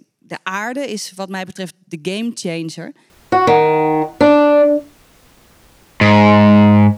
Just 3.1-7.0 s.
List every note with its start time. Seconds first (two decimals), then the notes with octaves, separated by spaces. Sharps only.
3.32 F#4
3.47 D#3
4.21 D4
6.01 G#2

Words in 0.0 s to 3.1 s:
de aarde is wat mij betreft de game changer.